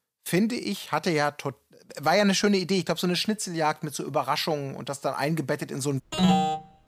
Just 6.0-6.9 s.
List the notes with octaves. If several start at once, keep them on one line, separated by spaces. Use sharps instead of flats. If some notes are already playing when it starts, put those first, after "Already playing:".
D#4
F#3
E3
D#3